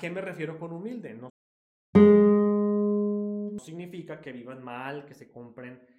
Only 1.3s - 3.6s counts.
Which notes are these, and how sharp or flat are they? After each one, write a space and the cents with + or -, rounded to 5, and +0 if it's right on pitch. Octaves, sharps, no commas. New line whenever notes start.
G#3 -10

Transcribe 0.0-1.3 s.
qué me refiero con humilde? No